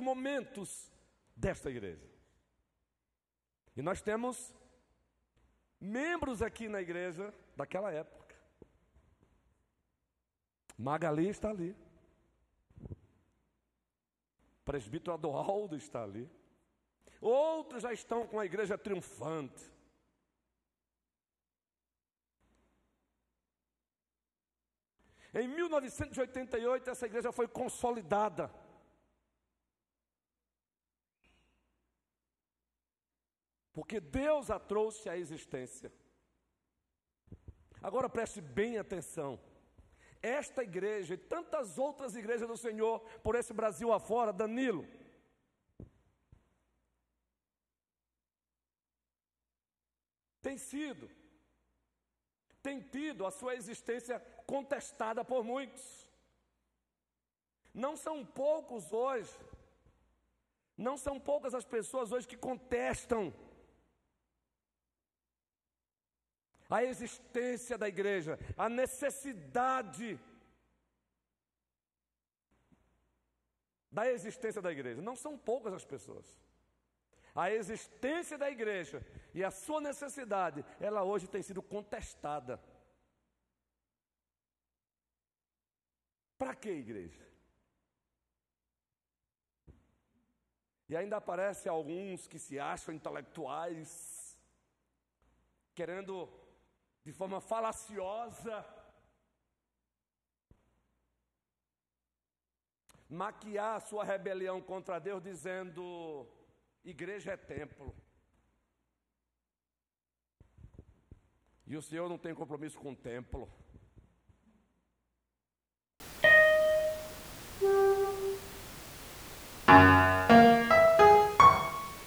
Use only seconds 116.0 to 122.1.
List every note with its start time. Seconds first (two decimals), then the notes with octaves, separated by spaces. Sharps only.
116.24 D#5
117.61 G4
119.68 F#2
120.30 A#3
120.70 E5
120.99 G#4
121.40 C#6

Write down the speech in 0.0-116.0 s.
momentos desta igreja. E nós temos membros aqui na igreja daquela época. Magali está ali. Presbítero Adoaldo está ali. Outros já estão com a igreja triunfante. Em 1988, essa igreja foi consolidada. porque Deus a trouxe à existência. Agora preste bem atenção. Esta igreja e tantas outras igrejas do Senhor por esse Brasil afora, Danilo, tem sido, tem tido a sua existência contestada por muitos. Não são poucos hoje, não são poucas as pessoas hoje que contestam a existência da igreja, a necessidade da existência da igreja. Não são poucas as pessoas. A existência da igreja e a sua necessidade, ela hoje tem sido contestada. Para que igreja? E ainda aparecem alguns que se acham intelectuais, querendo de forma falaciosa, maquiar a sua rebelião contra Deus, dizendo: igreja é templo. E o Senhor não tem compromisso com o templo.